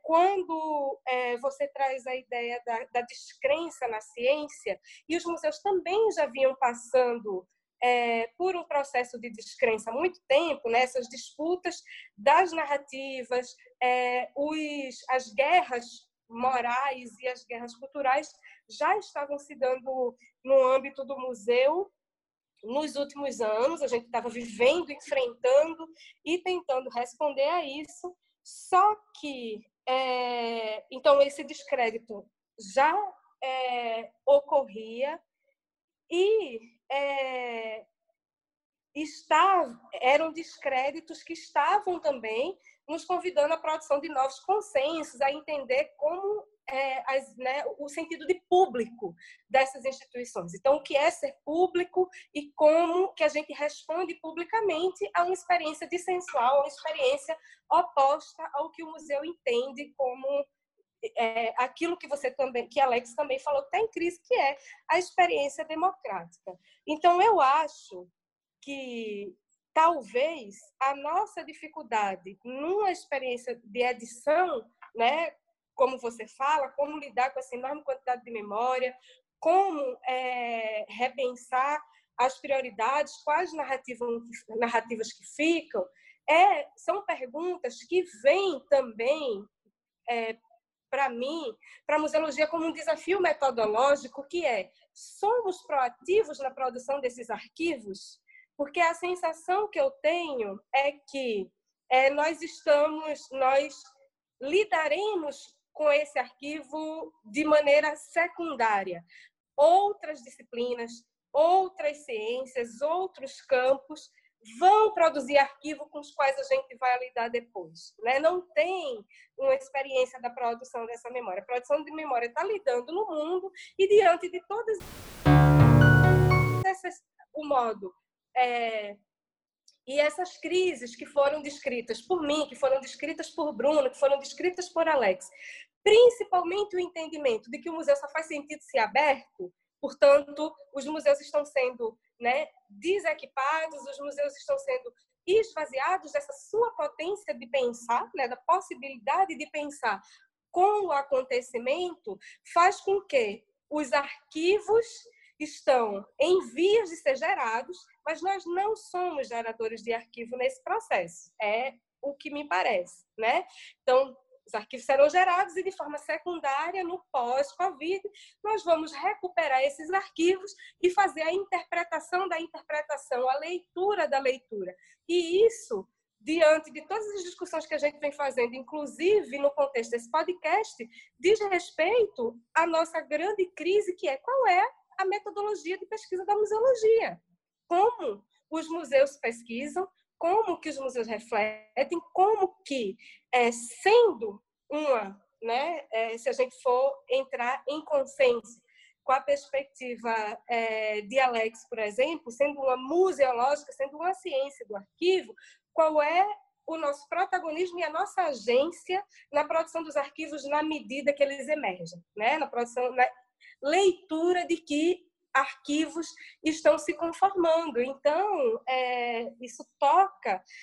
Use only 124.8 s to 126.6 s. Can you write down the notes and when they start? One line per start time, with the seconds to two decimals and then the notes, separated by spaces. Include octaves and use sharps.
125.26 D2
125.60 A#2
125.81 F#6
126.03 F#4
126.30 C#6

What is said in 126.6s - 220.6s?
essas, o modo é, E essas crises que foram descritas por mim, que foram descritas por Bruno, que foram descritas por Alex, principalmente o entendimento de que o museu só faz sentido se aberto, portanto, os museus estão sendo né, desequipados, os museus estão sendo esvaziados dessa sua potência de pensar, né, da possibilidade de pensar com o acontecimento, faz com que os arquivos estão em vias de ser gerados, mas nós não somos geradores de arquivo nesse processo. É o que me parece, né? Então, os arquivos serão gerados e de forma secundária, no pós-Covid, nós vamos recuperar esses arquivos e fazer a interpretação da interpretação, a leitura da leitura. E isso, diante de todas as discussões que a gente vem fazendo, inclusive no contexto desse podcast, diz respeito à nossa grande crise, que é qual é a metodologia de pesquisa da museologia. Como os museus pesquisam, como que os museus refletem, como que, é, sendo uma, né, é, se a gente for entrar em consenso com a perspectiva é, de Alex, por exemplo, sendo uma museológica, sendo uma ciência do arquivo, qual é o nosso protagonismo e a nossa agência na produção dos arquivos na medida que eles emergem, né? na produção, na leitura de que arquivos estão se conformando. Então, é, isso toca